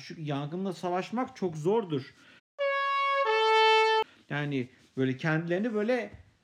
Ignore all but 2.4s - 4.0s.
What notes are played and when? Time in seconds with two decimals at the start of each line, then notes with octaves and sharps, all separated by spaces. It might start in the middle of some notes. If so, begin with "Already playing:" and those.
2.59 C#5
3.25 A4